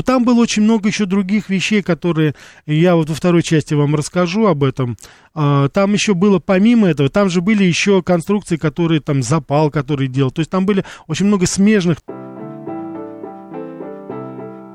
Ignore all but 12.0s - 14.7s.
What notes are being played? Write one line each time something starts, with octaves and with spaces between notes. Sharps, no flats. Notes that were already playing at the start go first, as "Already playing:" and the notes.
C3 G3 C4 E4
D3 A3 E4
A2 E3 G3 E4 G4
A2 A3 D4 A4
G3 E4 G4
E3 C4 A4
G3 D4 A4
C3 G3 E4 A4
G3 E4 A4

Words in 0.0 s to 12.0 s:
там было очень много еще других вещей, которые я вот во второй части вам расскажу об этом. А, там еще было помимо этого, там же были еще конструкции, которые там запал, который делал. То есть там были очень много смежных